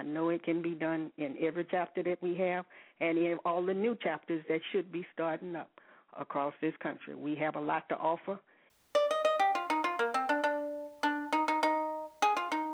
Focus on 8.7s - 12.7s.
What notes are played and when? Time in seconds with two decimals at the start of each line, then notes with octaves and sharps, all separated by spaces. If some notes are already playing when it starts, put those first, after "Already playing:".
8.95 D5
9.11 D#5
9.25 D#5
9.39 G4
9.55 F4
9.70 D#4
9.84 F4
9.99 A#3
10.14 C4
10.29 D4
10.44 D4
11.03 D4
11.33 D#4
11.48 D#4
11.63 D#4
12.22 G#4
12.37 F4
12.52 D#4